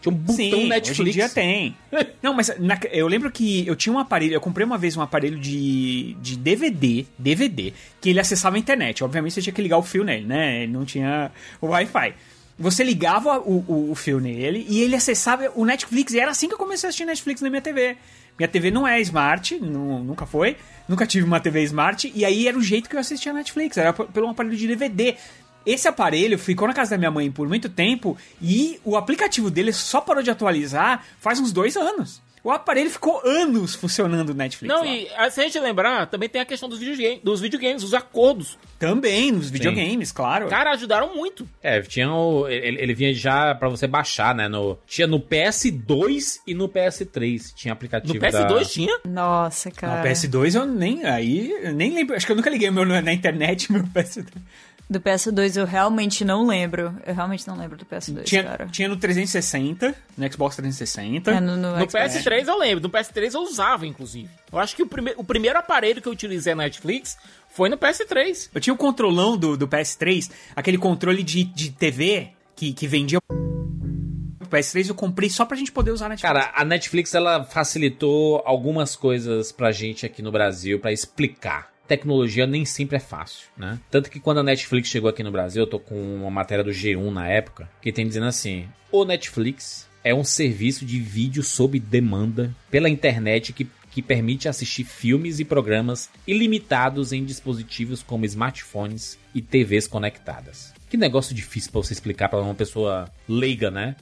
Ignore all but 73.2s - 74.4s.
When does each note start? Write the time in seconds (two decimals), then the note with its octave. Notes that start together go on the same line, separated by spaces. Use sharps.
73.30 G1 F#2 C#3 E3 B4
73.81 G1 F#2 C#3 E3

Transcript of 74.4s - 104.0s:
pro PS3, eu comprei só pra gente poder usar na Netflix. Cara, a Netflix ela facilitou algumas coisas pra gente aqui no Brasil pra explicar. Tecnologia nem sempre é fácil, né? Tanto que quando a Netflix chegou aqui no Brasil, eu tô com uma matéria do G1 na época, que tem dizendo assim: o Netflix é um serviço de vídeo sob demanda pela internet que, que permite assistir filmes e programas ilimitados em dispositivos como smartphones e TVs conectadas. Que negócio difícil pra você explicar pra uma pessoa leiga, né?